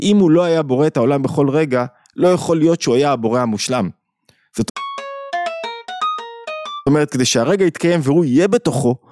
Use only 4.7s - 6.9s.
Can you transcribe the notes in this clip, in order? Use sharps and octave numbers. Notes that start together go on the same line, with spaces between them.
C#6
C#5
F4
E5
A#4
F#5
D#6
A#4
D#5
D6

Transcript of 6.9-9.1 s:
אומרת, כדי שהרגע יתקיים והוא יהיה בתוכו,